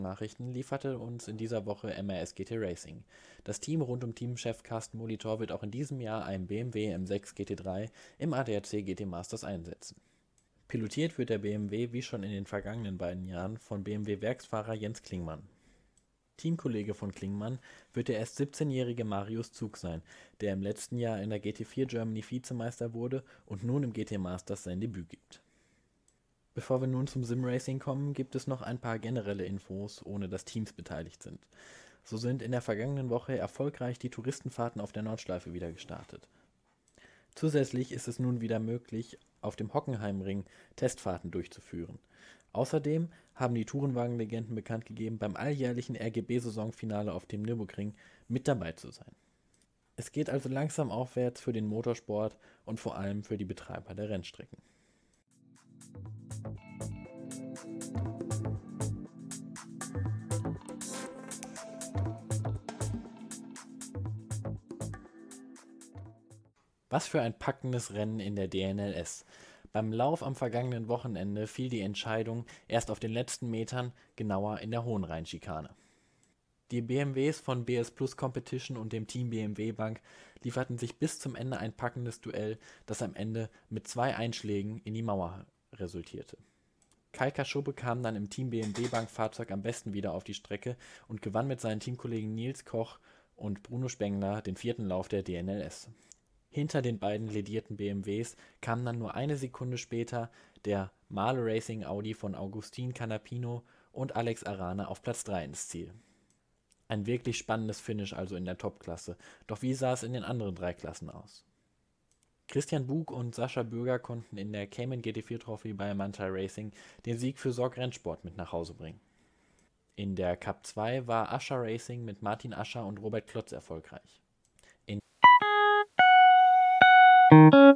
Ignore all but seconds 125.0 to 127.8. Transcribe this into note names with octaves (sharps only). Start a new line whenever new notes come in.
B5
G#4
F#5
F#5
D#3
C#4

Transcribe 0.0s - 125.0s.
Nachrichten lieferte uns in dieser Woche MRS GT Racing. Das Team rund um Teamchef Carsten Molitor wird auch in diesem Jahr einen BMW M6 GT3 im ADAC GT Masters einsetzen. Pilotiert wird der BMW wie schon in den vergangenen beiden Jahren von BMW-Werksfahrer Jens Klingmann. Teamkollege von Klingmann wird der erst 17-jährige Marius Zug sein, der im letzten Jahr in der GT4 Germany Vizemeister wurde und nun im GT Masters sein Debüt gibt. Bevor wir nun zum Simracing kommen, gibt es noch ein paar generelle Infos, ohne dass Teams beteiligt sind. So sind in der vergangenen Woche erfolgreich die Touristenfahrten auf der Nordschleife wieder gestartet. Zusätzlich ist es nun wieder möglich, auf dem Hockenheimring Testfahrten durchzuführen. Außerdem haben die Tourenwagenlegenden bekannt gegeben, beim alljährlichen RGB-Saisonfinale auf dem Nürburgring mit dabei zu sein. Es geht also langsam aufwärts für den Motorsport und vor allem für die Betreiber der Rennstrecken. Was für ein packendes Rennen in der DNLS. Beim Lauf am vergangenen Wochenende fiel die Entscheidung erst auf den letzten Metern, genauer in der Hohenrheinschikane. Die BMWs von BS Plus Competition und dem Team BMW Bank lieferten sich bis zum Ende ein packendes Duell, das am Ende mit zwei Einschlägen in die Mauer resultierte. Kai Kaschube kam dann im Team BMW Bank Fahrzeug am besten wieder auf die Strecke und gewann mit seinen Teamkollegen Nils Koch und Bruno Spengler den vierten Lauf der DNLS. Hinter den beiden ledierten BMWs kam dann nur eine Sekunde später der Male Racing Audi von Augustin Canapino und Alex Arana auf Platz 3 ins Ziel. Ein wirklich spannendes Finish also in der Topklasse. Doch wie sah es in den anderen drei Klassen aus? Christian Bug und Sascha Bürger konnten in der Cayman GT4 Trophy bei Manta Racing den Sieg für Sorg Rennsport mit nach Hause bringen. In der Cup 2 war Ascher Racing mit Martin Ascher und Robert Klotz erfolgreich. In